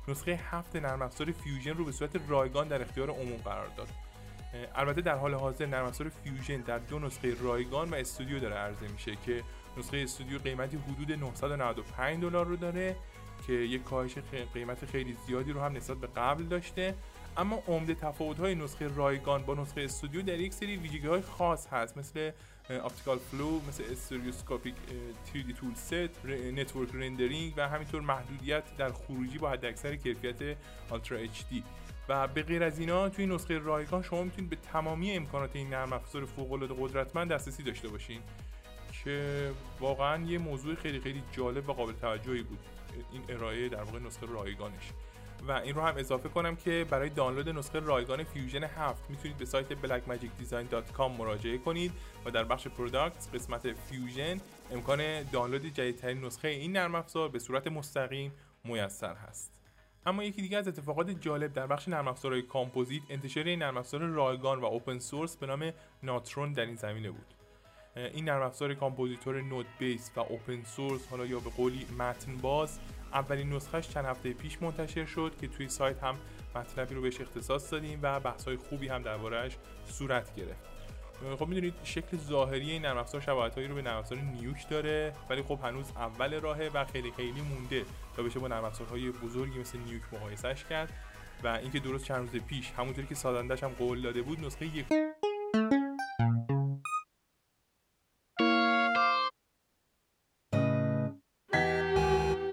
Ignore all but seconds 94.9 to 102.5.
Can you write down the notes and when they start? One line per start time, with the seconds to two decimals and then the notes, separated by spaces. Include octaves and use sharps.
94.91 D#4
95.23 G#4
95.54 A3
95.71 C#4
95.99 G5
96.19 A#2
96.49 C#3
96.85 D#6
98.40 A#3 E4 A#4 C#5 F5
98.96 C5 D6
100.53 A2 C#3 B4 D#5
101.53 E2 G4 D#5 G#6 B6
101.96 C#2 D#3 G#5